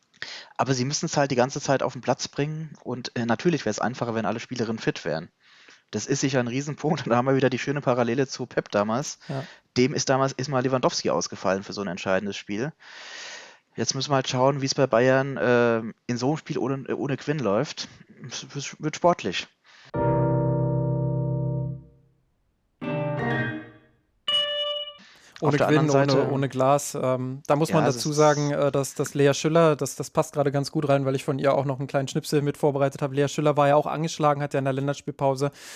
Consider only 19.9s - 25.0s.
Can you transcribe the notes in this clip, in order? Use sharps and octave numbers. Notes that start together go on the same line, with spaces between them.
B1 C3 E3 A#4 D5
C3 D#3 D4
C2 A#3 A#6
A#2 D#4 G6 G#6 A#6
D5